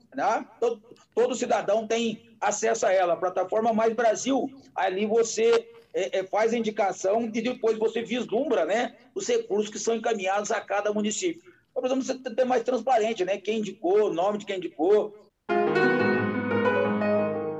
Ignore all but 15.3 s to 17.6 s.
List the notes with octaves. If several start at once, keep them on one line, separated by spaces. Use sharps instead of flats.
G#3 F4
D#3
F#4
B3
G#2 F#4
G#2
B3
G#2 A#4
G#3 B4
C#5
G#2
G#3 D#5
D#3
D#3